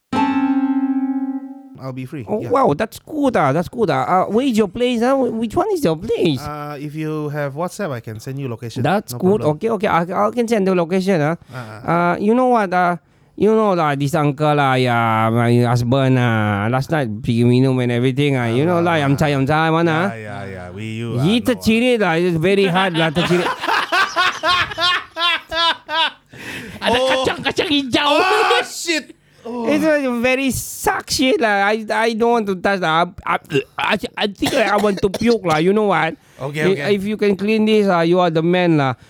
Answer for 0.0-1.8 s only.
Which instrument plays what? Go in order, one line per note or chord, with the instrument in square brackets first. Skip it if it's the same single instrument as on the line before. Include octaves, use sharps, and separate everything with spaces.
[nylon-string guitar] C4 C#4 A5